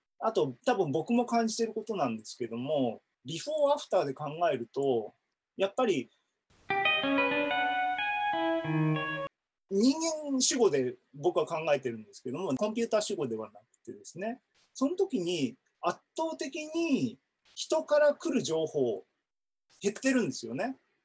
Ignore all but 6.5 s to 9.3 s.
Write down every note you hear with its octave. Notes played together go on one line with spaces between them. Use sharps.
G4
D#5
C#4
B4
D4
F#5
G#5
E4
D#3
C#5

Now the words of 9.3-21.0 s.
人間主語で僕は考えてるんですけども、コンピューター主語ではなくてですね、その時に圧倒的に人から来る情報減ってるんですよね。